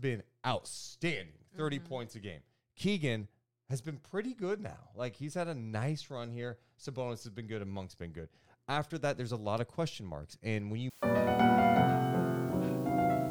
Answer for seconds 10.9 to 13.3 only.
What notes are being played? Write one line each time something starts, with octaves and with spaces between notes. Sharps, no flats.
A#2 G3 B3 D5
D#5
F#5
A#2 G3 B3 F#5
F5
C3 F3 A3 F#5
C3 F3 A3
C3 D#3 F#3 B3
C3 D#3 F#3 B3 F5
F5
E5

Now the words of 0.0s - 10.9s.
been outstanding, 30 mm-hmm. points a game. Keegan has been pretty good now. Like he's had a nice run here. Sabonis has been good and Monk's been good. After that, there's a lot of question marks. And when you